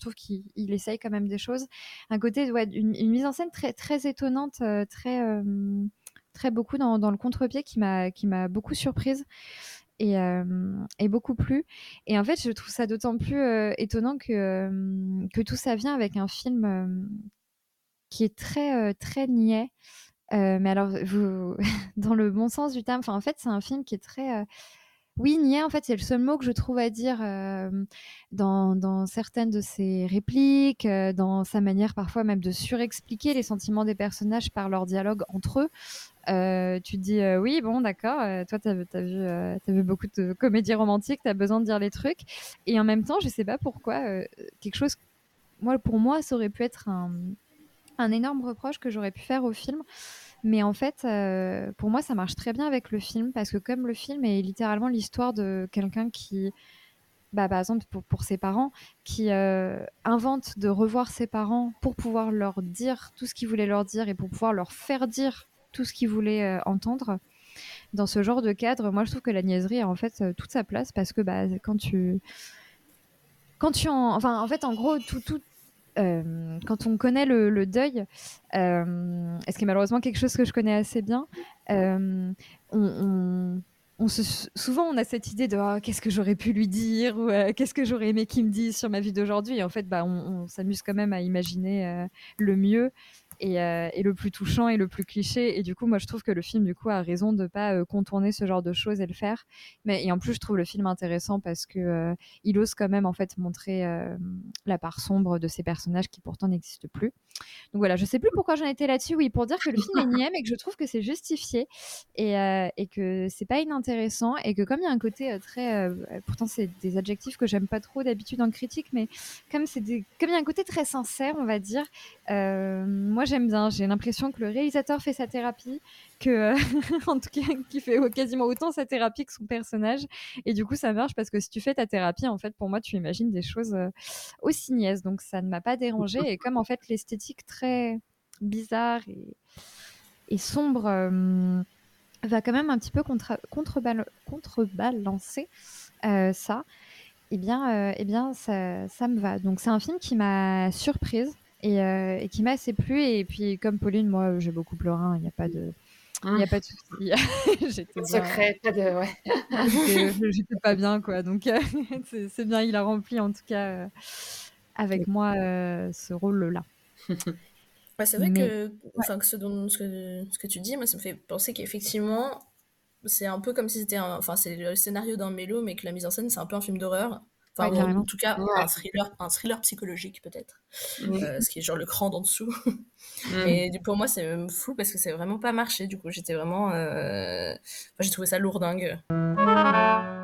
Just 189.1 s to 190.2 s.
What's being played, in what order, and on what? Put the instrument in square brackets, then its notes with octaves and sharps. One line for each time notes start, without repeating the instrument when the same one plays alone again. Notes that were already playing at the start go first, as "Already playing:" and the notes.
Already playing: [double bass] E3
[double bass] G#3 [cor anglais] C#5
[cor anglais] A4
D#4
C#4
[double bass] F#3 [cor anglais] A3